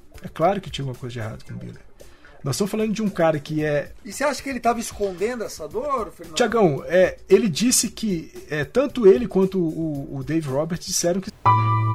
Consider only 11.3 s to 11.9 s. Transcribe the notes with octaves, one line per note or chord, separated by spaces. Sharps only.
A2 B5 D6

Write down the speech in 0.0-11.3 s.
É claro que tinha alguma coisa de errado com o Biller. Nós estamos falando de um cara que é. E você acha que ele estava escondendo essa dor, Fernando? Tiagão, é, ele disse que é, tanto ele quanto o, o Dave Roberts disseram que